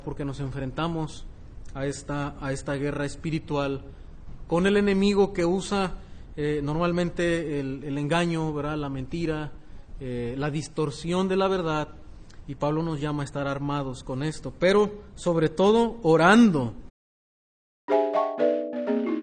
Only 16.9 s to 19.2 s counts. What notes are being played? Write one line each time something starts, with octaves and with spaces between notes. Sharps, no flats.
D4 G4 G#4 C5 E5 G#5
D#5 E5 F#5 G5 A5 C#6
B3 D#4 A4 B4 D5 E5
B3 D5
A#3 C4 G#4 D#5
D#4 E4 F#4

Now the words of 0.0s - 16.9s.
Porque nos enfrentamos a esta, a esta guerra espiritual con el enemigo que usa eh, normalmente el, el, engaño, ¿verdad? La mentira, la distorsión de la verdad y Pablo nos llama a estar armados con esto, pero sobre todo orando,